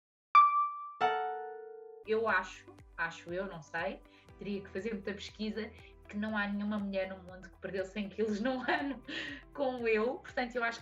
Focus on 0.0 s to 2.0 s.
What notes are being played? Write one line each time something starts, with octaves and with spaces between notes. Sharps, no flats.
D6
A4 A#4 F#5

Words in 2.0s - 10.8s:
eu acho, acho eu, não sei, teria que fazer muita pesquisa, que não há nenhuma mulher no mundo que perdeu 100 quilos num ano como eu. Portanto, eu acho